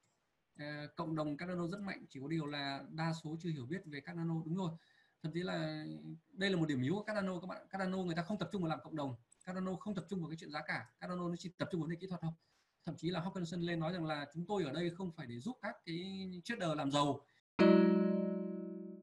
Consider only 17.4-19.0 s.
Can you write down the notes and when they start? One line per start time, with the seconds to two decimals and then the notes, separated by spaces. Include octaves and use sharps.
17.59 F#3 G#3 E4 F#4 D5 D#5